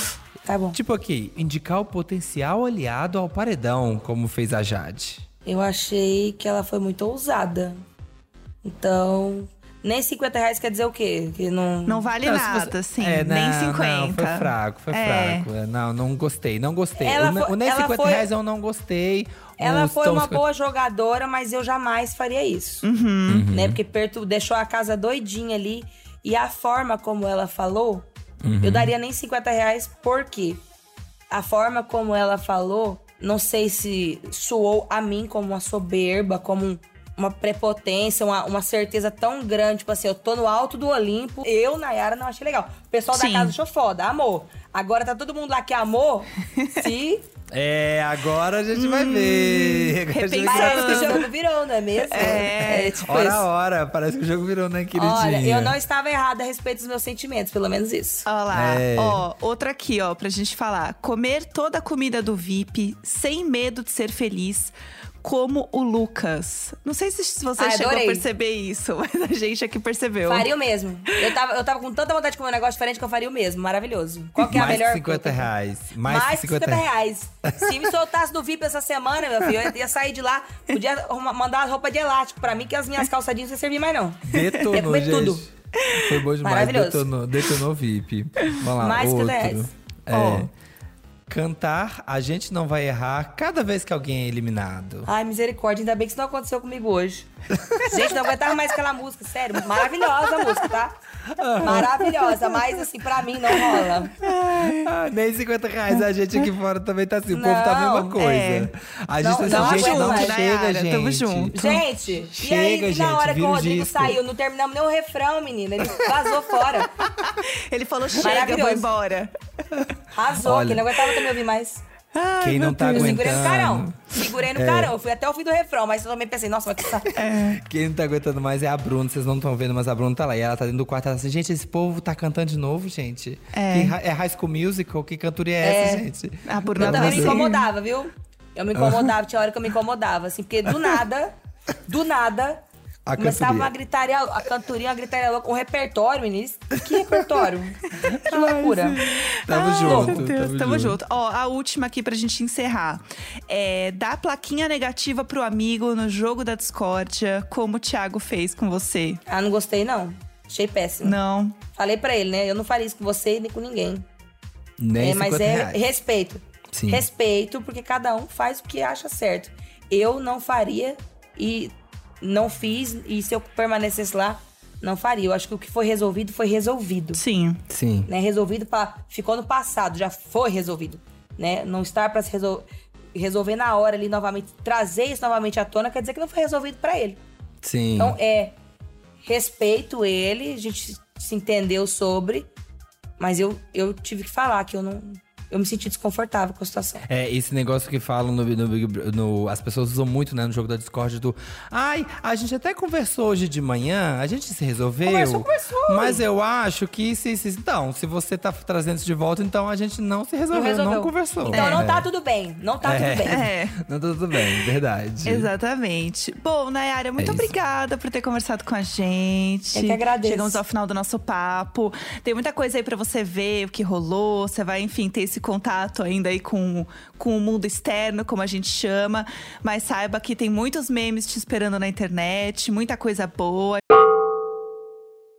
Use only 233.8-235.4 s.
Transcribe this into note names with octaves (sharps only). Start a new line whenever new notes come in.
A4 B4 G5 C6 C#6 D#6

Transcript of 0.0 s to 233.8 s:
tá bom. Tipo aqui, indicar o potencial aliado ao paredão, como fez a Jade. Eu achei que ela foi muito ousada. Então. Nem 50 reais quer dizer o quê? Que não. Não vale Não, se nada, você- assim, É, nem não, 50. Não, foi fraco, foi É. fraco. É, Não, não gostei, não gostei. Ela o, foi- o nem ela 50 foi- reais eu não gostei. Ela foi uma 50 boa jogadora, mas eu jamais faria isso. Uhum. Né? Porque perto deixou a casa doidinha ali. E a forma como ela falou, Uhum. eu daria nem 50 reais, porque a forma como ela falou, não sei se soou a mim como uma soberba, como um- uma prepotência, uma, uma certeza tão grande, tipo assim, eu tô no alto do Olimpo. Eu, Nayara, não achei legal. O pessoal Sim. da casa achou foda, amor. Agora tá todo mundo lá que amou. Se É, agora a gente vai ver. Agora a gente vai parece que o jogo virou, não é mesmo? É, tipo Hora isso. a hora, parece que o jogo virou, né, queridinha? Olha, eu não estava errada a respeito dos meus sentimentos, pelo menos isso. Olha lá, É. ó, outra aqui, ó, pra gente falar. Comer toda a comida do VIP sem medo de ser feliz, como o Lucas. Não sei se você Ah, chegou a perceber isso, mas a gente aqui percebeu. Faria o mesmo. Eu tava, eu tava com tanta vontade de comer um negócio diferente que eu faria o mesmo. Maravilhoso. Qual que é a Mais melhor? que 50 reais. Mais, Mais, que que 50 reais. Se me soltasse do VIP essa semana, meu filho, eu ia sair de lá. Podia mandar as roupas de elástico pra mim, que as minhas calça jeans não iam servir mais, não. Ia Detonou, comer gente. tudo. Foi bom demais. Maravilhoso. Detonou, detonou VIP. Vamos lá, Mais que outro. 10. É. Ó. Cantar, a gente não vai errar cada vez que alguém é eliminado. Ai, misericórdia, ainda bem que isso não aconteceu comigo hoje. Gente, não aguentava mais aquela música, sério. Maravilhosa a música, tá? Maravilhosa, mas assim, pra mim não rola. Ah, nem 50 reais. A gente aqui fora também tá assim. O povo tá a mesma Não, coisa. é. A gente Não, tá não assim, gente, não chega, Nayara, gente. tamo junto. Gente, e Chega, aí, e gente, na hora que o Rodrigo disco. saiu, não terminamos nem o refrão, menina. Ele vazou fora. Ele falou: chega, vou embora. Arrasou, Olha. que não aguentava também ouvir mais. Ai, Quem meu não tá Deus. Eu segurei no carão. aguentando. Segurei no É. carão. Fui até o fim do refrão, mas eu também pensei, nossa, mas que É. Quem não tá aguentando mais é a Bruna. Vocês não estão vendo, mas a Bruna tá lá. E ela tá dentro do quarto. Ela tá assim, gente, esse povo tá cantando de novo, gente. É. Que é High School Musical? Que cantoria é, essa, É. gente? A Bruna Eu também me incomodava, viu? Eu me incomodava, tinha hora que eu me incomodava, assim, porque do nada, do nada, A Começava cantoria. uma gritaria, a cantoria, uma gritaria louca, um repertório, menino. Que repertório? que loucura. Tamo Ai, junto. Meu Deus, tamo, tamo junto. Ó, a última aqui pra gente encerrar. É, dá plaquinha negativa pro amigo no jogo da discórdia, como o Thiago fez com você. Ah, não gostei, não. Achei péssimo. Não. Falei pra ele, né? Eu não faria isso com você nem com ninguém. Nem É, mas 50 é reais. respeito. Sim. Respeito, porque cada um faz o que acha certo. Eu não faria e não fiz, e se eu permanecesse lá, não faria. Eu acho que o que foi resolvido foi resolvido. Sim. Sim. Né? Resolvido pra, ficou no passado, já foi resolvido. Né? Não estar pra se resol- resolver na hora ali novamente, trazer isso novamente à tona, quer dizer que não foi resolvido pra ele. Sim. Então é respeito ele, a gente se entendeu sobre, mas eu, eu tive que falar que eu não. Eu me senti desconfortável com a situação. É, esse negócio que falam no, no no- As pessoas usam muito, né, no jogo da Discord do. Ai, a gente até conversou hoje de manhã, a gente se resolveu. Conversou, conversou. Mas eu acho que se, se. Então, se você tá trazendo isso de volta, então a gente não se resolveu, não, resolveu. conversou. Então não É. tá tudo bem. Não tá É. tudo bem. É. Não tá tudo bem, verdade. Exatamente. Bom, Nayara, muito É isso. obrigada por ter conversado com a gente. Eu que agradeço. Chegamos ao final do nosso papo. Tem muita coisa aí pra você ver o que rolou. Você vai, enfim, ter esse contato ainda aí com, com o mundo externo, como a gente chama. Mas saiba que tem muitos memes te esperando na internet, muita coisa boa.